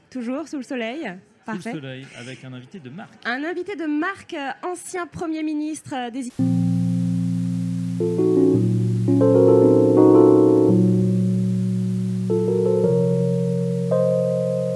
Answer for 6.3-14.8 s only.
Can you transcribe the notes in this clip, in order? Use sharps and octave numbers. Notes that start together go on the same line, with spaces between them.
A#2 F3 C4
F4 A4
D#4 F#4
C#4 F4
A#2 F#3
C#4 F4
A4 C5
F#4 A#4
F4 A4
C4 D#4
D#4 F#4
F4 A4
A#2 F#3
F4 A4
F#4 A#4
A4 C5
C3 F3 A#4 C#5
C5 D#5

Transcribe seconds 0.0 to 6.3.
Toujours sous le soleil? Parfait. Sous le soleil, avec un invité de marque. Un invité de marque, ancien Premier ministre,